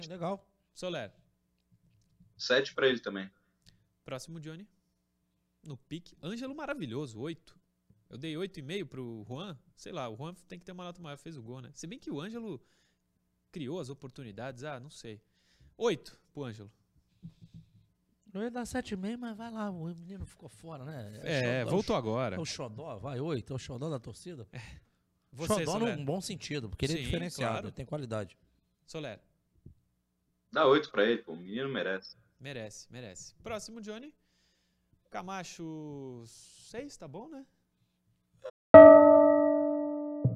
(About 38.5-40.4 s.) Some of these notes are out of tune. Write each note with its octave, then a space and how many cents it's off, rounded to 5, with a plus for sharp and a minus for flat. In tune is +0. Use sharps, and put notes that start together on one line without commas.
D4 +10 D#5 +45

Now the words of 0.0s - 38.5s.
bem, legal. Soler. Sete para ele também. Próximo, Johnny. No pique. Ângelo maravilhoso, 8. Eu dei 8,5 pro Juan. Sei lá, o Juan tem que ter uma nota maior, fez o gol, né? Se bem que o Ângelo criou as oportunidades, ah, não sei. 8 pro Ângelo. Eu ia dar 7,5, mas vai lá, o menino ficou fora, né? É, xodó, voltou É agora. o xodó, vai, 8, é o xodó da torcida. Você, xodó Soler. num bom sentido, porque ele é Sim, diferenciado, claro. ele tem qualidade. Soler. Dá oito para ele, pô, o menino merece. Merece, merece. Próximo, Johnny. Camacho 6, tá bom, né? É